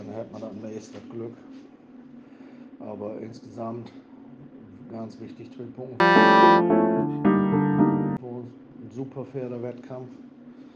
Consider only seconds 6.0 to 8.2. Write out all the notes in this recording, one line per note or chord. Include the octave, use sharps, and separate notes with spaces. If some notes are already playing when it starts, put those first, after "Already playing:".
Already playing: F3 G3
A3 C#4 E4
F3
A3 C#4 E4
D3
G3 A#3 D#4
D3
G3 A#3 D#4